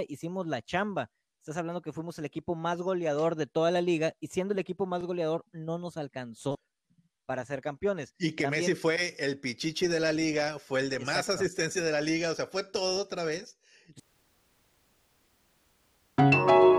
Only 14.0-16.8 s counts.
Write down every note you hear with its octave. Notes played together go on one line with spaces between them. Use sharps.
C#3 F#5
F#2 D#3 G#3 E7
C#5 E5 G#5
F#2 F#3 G#4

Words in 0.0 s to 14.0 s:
hicimos la chamba. Estás hablando que fuimos el equipo más goleador de toda la liga y siendo el equipo más goleador no nos alcanzó para ser campeones. Y que Messi fue el pichichi de la liga, fue el de más asistencia de la liga, o sea, fue todo otra vez. Y